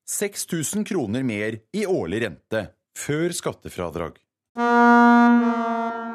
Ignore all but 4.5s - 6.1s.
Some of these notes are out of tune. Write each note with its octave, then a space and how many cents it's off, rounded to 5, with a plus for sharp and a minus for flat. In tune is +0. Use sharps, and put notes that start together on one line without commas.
A#3 +35
A#3 -30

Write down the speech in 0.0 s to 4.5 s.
6000 kroner mer i årlig rente før skattefradrag.